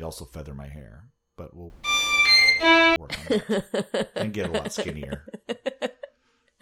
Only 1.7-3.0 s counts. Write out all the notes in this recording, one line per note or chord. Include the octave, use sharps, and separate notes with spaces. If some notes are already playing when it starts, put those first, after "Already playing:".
D6
C7
E4